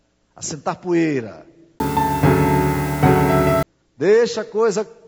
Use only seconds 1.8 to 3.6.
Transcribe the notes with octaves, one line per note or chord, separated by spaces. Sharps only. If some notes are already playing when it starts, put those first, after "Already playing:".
Already playing: D2 C#3 F#3 A3 A5
A5
D2 C#3 F#3 A3 G#5
D2 C#3 F#3 A3 F#5
E5
E5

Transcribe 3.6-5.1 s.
deixa a coisa